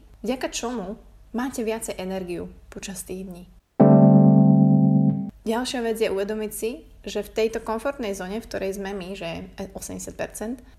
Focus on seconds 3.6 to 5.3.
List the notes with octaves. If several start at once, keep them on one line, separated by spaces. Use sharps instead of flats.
D3 G3 A3 C4